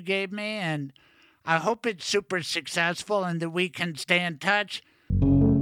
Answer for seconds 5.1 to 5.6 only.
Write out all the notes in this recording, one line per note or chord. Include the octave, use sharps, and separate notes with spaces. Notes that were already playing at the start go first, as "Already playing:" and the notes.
Already playing: F#1
C#3
A3